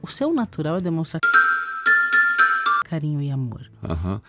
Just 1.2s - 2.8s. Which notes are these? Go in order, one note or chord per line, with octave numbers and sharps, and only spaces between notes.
F6
E6 G6
F6 A6
F6 A6
E6 G6
D6 F6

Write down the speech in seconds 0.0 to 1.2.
o seu natural é demonstrar